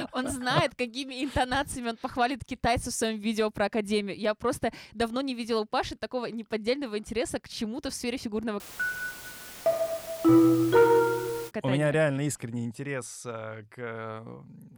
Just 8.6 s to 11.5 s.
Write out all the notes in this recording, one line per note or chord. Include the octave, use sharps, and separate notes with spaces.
F#6
E5
B2 E4
F#4 A#4 A#5 F6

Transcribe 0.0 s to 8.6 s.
Он знает, какими интонациями он похвалит китайцев в своем видео про Академию. Я просто давно не видела у Паши такого неподдельного интереса к чему-то в сфере фигурного